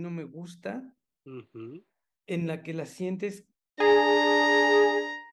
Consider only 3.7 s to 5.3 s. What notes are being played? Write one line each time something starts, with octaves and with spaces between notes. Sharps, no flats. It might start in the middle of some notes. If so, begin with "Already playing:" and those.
D4 G#4 A#5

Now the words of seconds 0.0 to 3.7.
no me gusta, uh -huh. en la que la sientes,